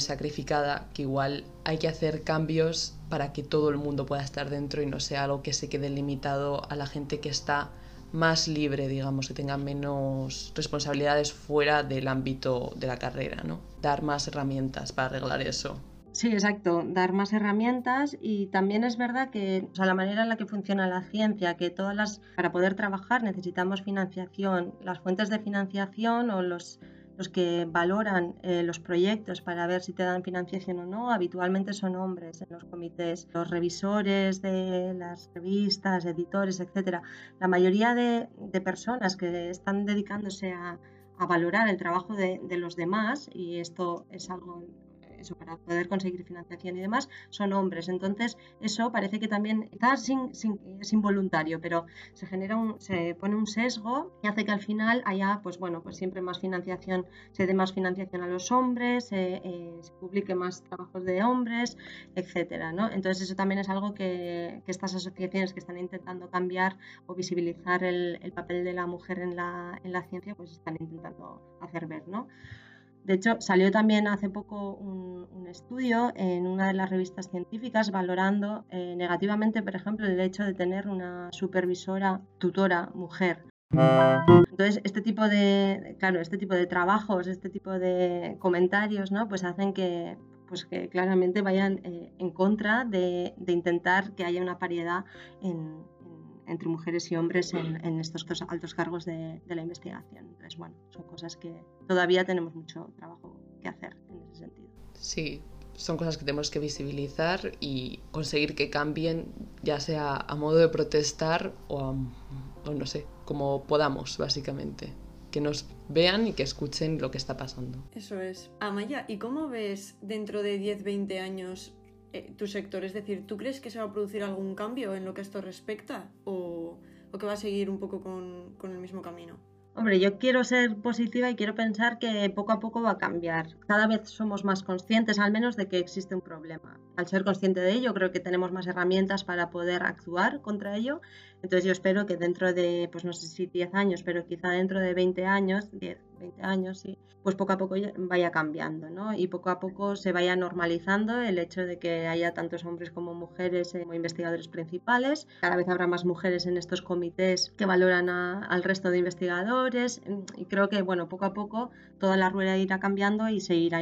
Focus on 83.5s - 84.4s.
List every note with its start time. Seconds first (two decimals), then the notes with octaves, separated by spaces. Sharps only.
83.73 C3 D#3 E3
83.97 E5 B5 G6
84.28 A#2 E3 F3 G3 E4 F4 B5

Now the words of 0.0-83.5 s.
sacrificada, que igual hay que hacer cambios para que todo el mundo pueda estar dentro y no sea algo que se quede limitado a la gente que está más libre, digamos, que tenga menos responsabilidades fuera del ámbito de la carrera, ¿no? Dar más herramientas para arreglar eso. Sí, exacto, dar más herramientas y también es verdad que o sea, la manera en la que funciona la ciencia, que todas las para poder trabajar necesitamos financiación, las fuentes de financiación o los los que valoran eh, los proyectos para ver si te dan financiación o no, habitualmente son hombres en los comités, los revisores de las revistas, editores, etcétera. La mayoría de, personas que están dedicándose a, valorar el trabajo de, de, los demás, y esto es algo eso, para poder conseguir financiación y demás, son hombres. Entonces, eso parece que también está sin, es involuntario, pero se genera un, se pone un sesgo y hace que al final haya, pues bueno, pues siempre más financiación, se dé más financiación a los hombres, eh, se publique más trabajos de hombres, etcétera, ¿no? Entonces, eso también es algo que, estas asociaciones que están intentando cambiar o visibilizar el, el papel de la mujer en la, en la ciencia, pues están intentando hacer ver, ¿no? De hecho, salió también hace poco un, estudio en una de las revistas científicas valorando eh, negativamente, por ejemplo, el hecho de tener una supervisora, tutora, mujer.